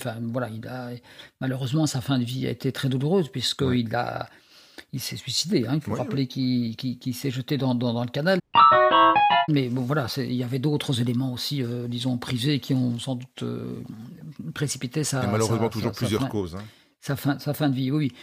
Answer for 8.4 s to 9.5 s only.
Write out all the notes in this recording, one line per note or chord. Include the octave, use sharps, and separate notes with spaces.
A#5 D6 E6
F#4 D#5
E4 C5 A#5 B5 C#6
G#5
F5 G#5 A5 B5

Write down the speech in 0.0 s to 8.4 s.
Enfin voilà, il a malheureusement sa fin de vie a été très douloureuse puisqu'il il a il s'est suicidé. Hein. Il faut rappeler qu'il s'est jeté dans, dans, dans, le canal.